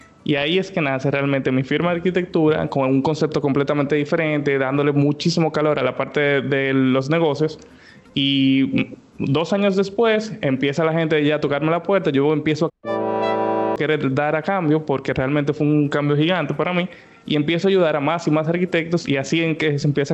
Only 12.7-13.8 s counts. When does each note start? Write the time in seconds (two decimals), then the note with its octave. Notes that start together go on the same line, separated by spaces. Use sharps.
12.83 A2 E3 G3 D5
13.20 E5